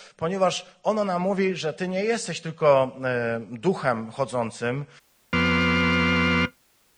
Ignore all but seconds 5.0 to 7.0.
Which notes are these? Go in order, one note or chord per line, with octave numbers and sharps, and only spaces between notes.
F2 B3 C6 D6 F6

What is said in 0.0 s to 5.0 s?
ponieważ ono nam mówi, że Ty nie jesteś tylko e, duchem chodzącym,